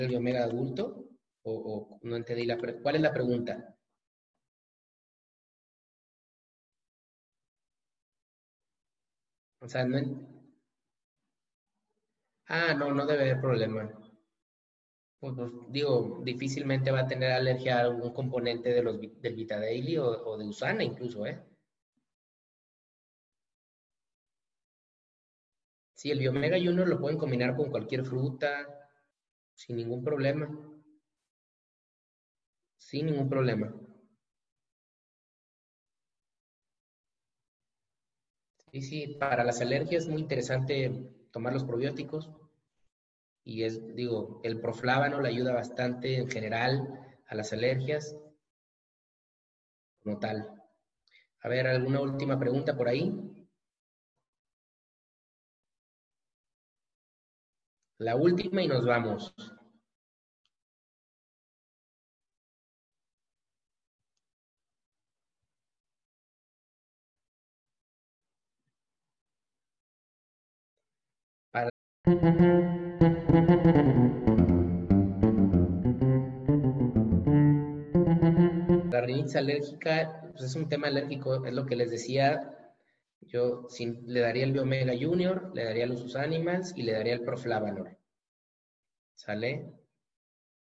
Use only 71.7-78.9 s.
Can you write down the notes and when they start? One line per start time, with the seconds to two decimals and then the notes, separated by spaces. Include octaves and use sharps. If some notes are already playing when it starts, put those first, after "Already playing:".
72.07 F3
72.23 E3
72.39 F3
73.01 E3
73.29 D3
73.33 E3
73.48 F3
73.65 E3
73.75 D3
73.86 C3
73.96 B2
74.27 A2
74.38 F2
74.49 F2
74.90 G2
75.23 A2
75.38 G2
75.53 F2
75.85 B2
76.01 C3
76.48 D3
76.64 C3
76.80 B2
76.96 A2
77.12 F2
77.27 D3
77.95 F3
78.07 E3
78.22 E3
78.37 F3
78.69 F3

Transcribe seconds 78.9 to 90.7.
la rinitis alérgica, pues es un tema alérgico, es lo que les decía. Yo le daría el Biomega Junior, le daría los Animals y le daría el Proflavanor. ¿Sale?